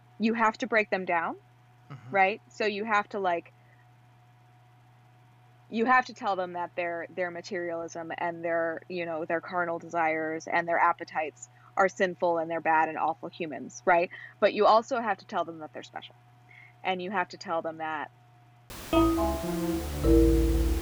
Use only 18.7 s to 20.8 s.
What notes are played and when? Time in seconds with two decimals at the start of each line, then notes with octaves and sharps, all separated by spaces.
18.93 A1 E4 A#5 D#6
19.17 C#2 E5 G#5 C6
19.43 F3
19.73 D2
20.04 A1 E4 A#4 D5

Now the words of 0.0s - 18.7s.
you have to break them down, Mhm. right? So you have to like you have to tell them that their their materialism and their, you know, their carnal desires and their appetites are sinful and they're bad and awful humans, right? But you also have to tell them that they're special. And you have to tell them that